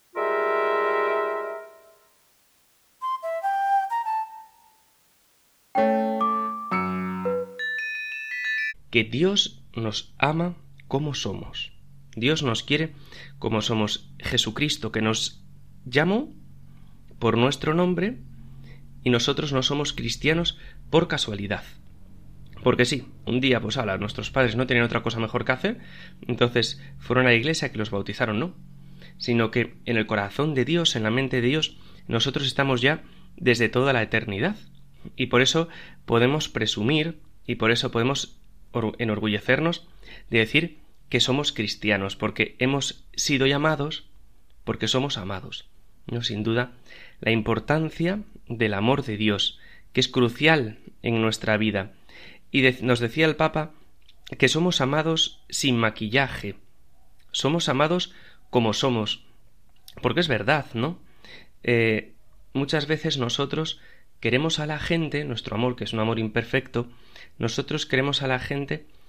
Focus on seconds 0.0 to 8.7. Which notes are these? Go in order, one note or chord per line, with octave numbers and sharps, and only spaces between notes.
G3 G#3 F4 G4 A#4 E5
C6
E5
G5
A#5
A5
A3 C#4 C#5 G5
D6
F#2 E6 C#7
B4
A6
D#7
D#7
E7
B6
A6
D7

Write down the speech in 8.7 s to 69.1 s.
que Dios nos ama como somos. Dios nos quiere como somos Jesucristo, que nos llamó por nuestro nombre y nosotros no somos cristianos por casualidad. Porque sí, un día, pues ala, nuestros padres no tenían otra cosa mejor que hacer, entonces fueron a la iglesia que los bautizaron, no. Sino que en el corazón de Dios, en la mente de Dios, nosotros estamos ya desde toda la eternidad. Y por eso podemos presumir y por eso podemos enorgullecernos de decir que somos cristianos, porque hemos sido llamados, porque somos amados. ¿no? Sin duda, la importancia del amor de Dios, que es crucial en nuestra vida. Y nos decía el Papa que somos amados sin maquillaje, somos amados como somos, porque es verdad, ¿no? Eh, muchas veces nosotros queremos a la gente, nuestro amor, que es un amor imperfecto, nosotros queremos a la gente